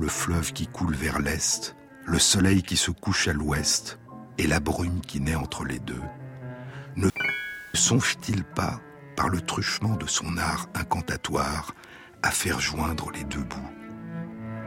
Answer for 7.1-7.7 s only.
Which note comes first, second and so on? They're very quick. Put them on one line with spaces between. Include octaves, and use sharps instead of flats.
D7 F#6 C#7 G#6